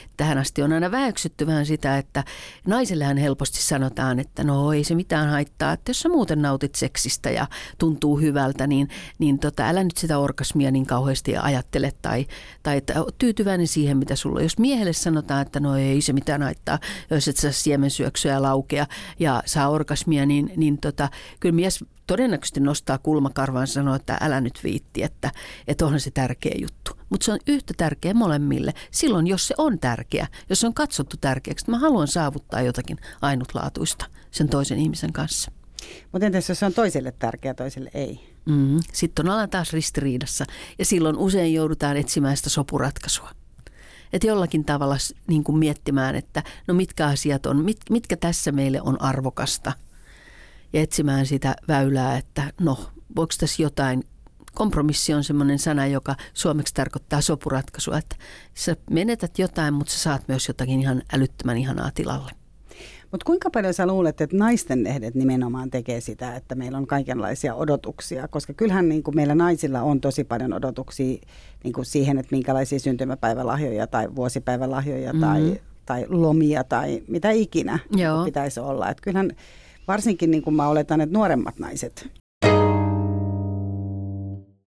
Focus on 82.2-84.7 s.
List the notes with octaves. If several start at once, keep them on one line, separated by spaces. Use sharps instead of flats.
G2 D#4 G#4